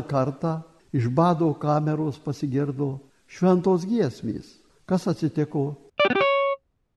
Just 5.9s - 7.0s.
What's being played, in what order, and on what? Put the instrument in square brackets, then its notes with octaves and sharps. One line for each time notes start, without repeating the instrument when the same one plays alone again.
[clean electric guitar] D5
G4
B3
G4
C#5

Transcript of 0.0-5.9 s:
kartą iš bado kameros pasigirdo šventos giesmės. Kas atsitiko?